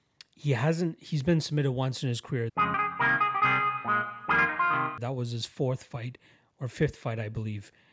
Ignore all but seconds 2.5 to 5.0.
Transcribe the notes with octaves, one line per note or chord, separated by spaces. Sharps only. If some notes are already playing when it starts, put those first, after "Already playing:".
F2 C#3 G#3 G#4
G4
G#4
C2 C3 D#3 A#3 A#4
G#4
G4
C2 C3 G3 G#4
A#2 G#3
F2 D#3 G3 A#3 G#4
F4
D#4
F4
C3 D#3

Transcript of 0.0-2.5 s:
he hasn't he's been submitted once in his career.